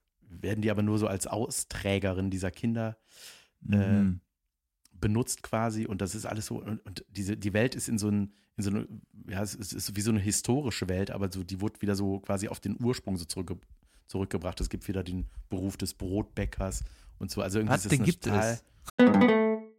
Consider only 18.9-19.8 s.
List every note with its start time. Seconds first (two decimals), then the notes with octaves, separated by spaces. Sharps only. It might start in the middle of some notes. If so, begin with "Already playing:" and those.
18.99 B3
19.07 G#2
19.14 G2
19.21 B3
19.28 A3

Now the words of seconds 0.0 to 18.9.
werden die aber nur so als Austrägerin dieser Kinder äh, Mhm. benutzt quasi und das ist alles so und, und diese die Welt ist in so ein in so eine ja es ist, ist wie so eine historische Welt aber so die wurde wieder so quasi auf den Ursprung so zurückge zurückgebracht es gibt wieder den Beruf des Brotbäckers und so also irgendwie Was, ist es den gibt total- es?